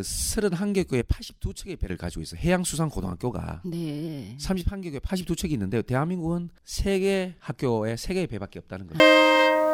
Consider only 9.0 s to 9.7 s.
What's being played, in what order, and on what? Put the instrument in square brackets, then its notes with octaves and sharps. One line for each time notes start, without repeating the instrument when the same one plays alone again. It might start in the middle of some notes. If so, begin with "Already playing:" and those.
Already playing: [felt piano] D#4 [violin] C5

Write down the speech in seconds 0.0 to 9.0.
31개 교에 82척의 배를 가지고 있어요. 해양수산고등학교가 네. 31개 교에 82척이 있는데 대한민국은 3개 학교에 3개의 배밖에 없다는 거죠.